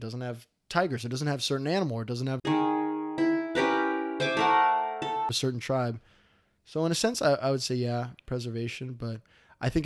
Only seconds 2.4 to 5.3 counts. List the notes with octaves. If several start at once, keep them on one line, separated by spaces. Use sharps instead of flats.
D#3 G#4
E4
C#4 G4 A#4 B4
C5 E5 G#5 D6
A3 A#4 F#5
A4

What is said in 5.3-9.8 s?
a certain tribe. So in a sense, I, I would say yeah, preservation. But I think